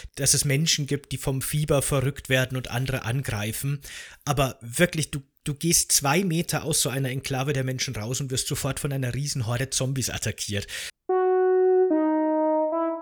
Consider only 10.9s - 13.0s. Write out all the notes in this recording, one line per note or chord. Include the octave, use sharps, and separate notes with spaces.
F#4
D#4
E4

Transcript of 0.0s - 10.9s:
dass es Menschen gibt, die vom Fieber verrückt werden und andere angreifen. Aber wirklich, du, du gehst zwei Meter aus so einer Enklave der Menschen raus und wirst sofort von einer Riesenhorde Zombies attackiert.